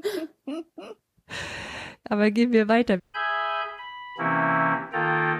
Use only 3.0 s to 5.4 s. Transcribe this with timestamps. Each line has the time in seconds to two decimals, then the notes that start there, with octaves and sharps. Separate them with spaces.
3.14 G#4 E5 G#5 B5 G6
3.78 B5
4.18 C3 E3 A#3 C4 C#4 E4
4.93 D#3 A#3 F4 A4 G5 A#5